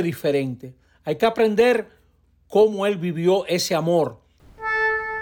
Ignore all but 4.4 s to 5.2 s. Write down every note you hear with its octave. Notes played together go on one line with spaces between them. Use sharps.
A4